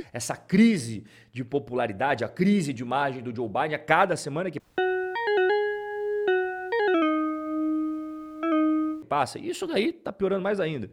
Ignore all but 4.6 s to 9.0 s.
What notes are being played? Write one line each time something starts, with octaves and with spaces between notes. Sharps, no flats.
F#4
A#4
G#4
F#4
G#4
F#4
A#4
G#4
F#4
E4
D#4
E4
D#4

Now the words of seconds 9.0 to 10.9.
passa. Isso daí está piorando mais ainda.